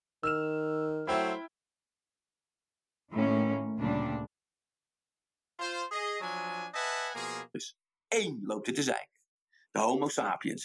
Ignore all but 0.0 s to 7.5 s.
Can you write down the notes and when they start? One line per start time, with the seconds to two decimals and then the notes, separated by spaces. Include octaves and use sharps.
0.23 D#3 E6 F6 E7
1.07 F#3 A3 C4 E4 G5
3.10 A2 D#3 A#3 C#4
3.77 D2 A#2 C#3 G3 D4
5.59 F4 C5
5.92 G#4 D#5
6.21 F3 F#3 D4 G#5
6.74 B4 D#5 E5 F#5 G#5 A5
7.15 B2 F3 A#3 G#4